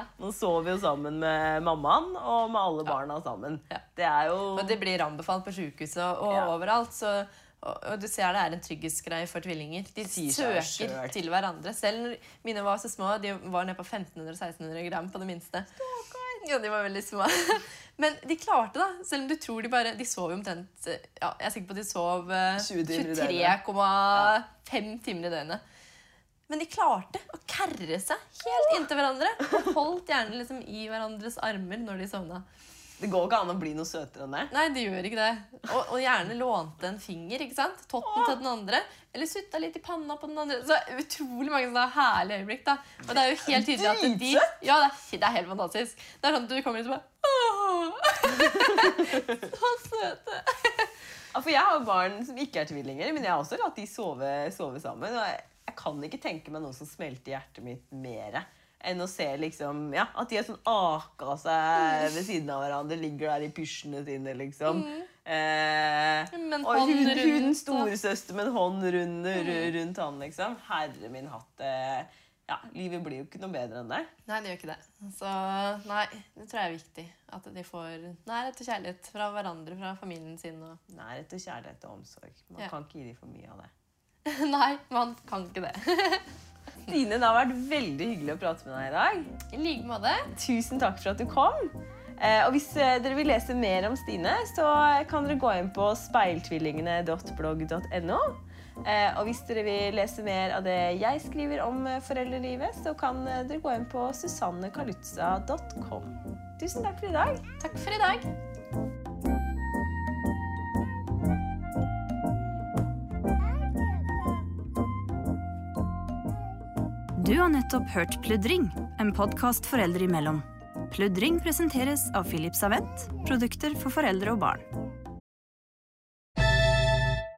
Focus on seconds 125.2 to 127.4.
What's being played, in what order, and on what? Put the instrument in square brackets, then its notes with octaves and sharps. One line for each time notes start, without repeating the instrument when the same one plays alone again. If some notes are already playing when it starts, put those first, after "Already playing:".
[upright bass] A1 [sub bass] C3 [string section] E5 A5 A6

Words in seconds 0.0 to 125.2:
Nå sover vi jo sammen med mammaen og med alle barna sammen. Ja. Det er jo Og det blir anbefalt på sykehuset og Ja. overalt. Så, og, du ser det er en trygghetsgreie for tvillinger. De søker selv. til hverandre. Selv mine var så små, de var nede på 1500-1600 gram på det minste. Ja, de var veldig små. Men de klarte det, selv om du tror de bare De sov omtrent ja, Jeg er sikker på at de sov eh, 20 timer i døgnet. 23,5 timer i døgnet. Men de klarte å kerre seg helt inntil hverandre. Og holdt gjerne liksom i hverandres armer når de sovna. Det går ikke an å bli noe søtere enn det. Nei, det gjør ikke det. Og, og gjerne lånte en finger. ikke sant? Totten til den andre. Eller sutta litt i panna på den andre. Så utrolig mange sånne herlige øyeblikk. da. Og det er jo helt tydelig at de Ja, det er, det er helt fantastisk. Det er sånn at du kommer ut og bare Så søte. Ja, for jeg har barn som ikke er tvillinger, men jeg har også latt de sove, sove sammen. Og jeg, jeg kan ikke tenke meg noe som smelter hjertet mitt mer enn å se liksom, ja, at de har sånn aka seg ved siden av hverandre, ligger der i pysjene sine, liksom. Eh, og hun, rundt, hun storesøster med en hånd rundt, rundt han, liksom. Herre min hatt. Eh, ja, livet blir jo ikke noe bedre enn det. Nei, det gjør ikke det. Så nei, det tror jeg er viktig. At de får nærhet og kjærlighet fra hverandre, fra familien sin. Og... Nærhet og kjærlighet og omsorg. Man Ja. kan ikke gi dem for mye av det. nei, man kan ikke det. Stine, det har vært veldig hyggelig å prate med deg i dag. I like måte. Tusen takk for at du kom. Eh, og Hvis eh, dere vil lese mer om Stine, så kan dere gå inn på speiltvillingene.blogg.no. Eh, og hvis dere vil lese mer av det jeg skriver om foreldrelivet, så kan dere gå inn på susannekalutza.com. Tusen takk for i dag. Takk for i dag. Du har nettopp hørt Pludring, en podkast foreldre imellom. Pludring presenteres av Philip Avent, produkter for foreldre og barn.